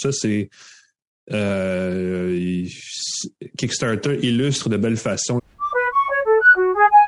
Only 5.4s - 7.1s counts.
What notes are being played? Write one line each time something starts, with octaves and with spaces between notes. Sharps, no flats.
D6
B4
C#6
C#5
A4
F#6
F#4
G#4
G#5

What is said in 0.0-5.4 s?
ça, c'est euh, Kickstarter illustre de belle façon